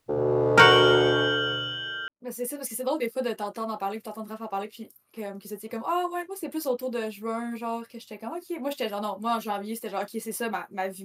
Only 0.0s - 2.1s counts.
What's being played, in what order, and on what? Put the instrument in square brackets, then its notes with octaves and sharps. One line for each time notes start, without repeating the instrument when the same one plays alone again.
[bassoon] D2 [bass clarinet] B2
[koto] F#4 A#4 [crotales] F6 G6 F#7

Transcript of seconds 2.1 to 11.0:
Ben, c'est ça, parce que c'est drôle des fois de t'entendre en parler, puis t'entendre Raph en parler, puis comme, que c'était comme, ah ouais, moi c'est plus autour de juin, genre, que j'étais comme, ok. Moi j'étais genre, non, moi en janvier, c'était genre, ok, c'est ça ma, ma vie